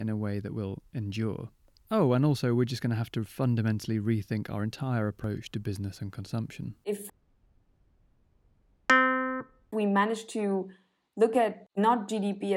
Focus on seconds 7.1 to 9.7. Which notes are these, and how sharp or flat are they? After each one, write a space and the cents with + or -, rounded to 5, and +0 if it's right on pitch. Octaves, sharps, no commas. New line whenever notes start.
C4 -20